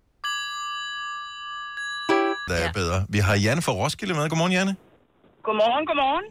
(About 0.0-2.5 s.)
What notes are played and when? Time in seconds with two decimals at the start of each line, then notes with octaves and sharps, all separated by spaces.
0.24 D6 G#6 F#7
1.77 G#6
2.09 E4 G4 C#5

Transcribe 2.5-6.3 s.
der ja. er bedre. Vi har Janne fra Roskilde med. Godmorgen, Janne. Godmorgen, godmorgen.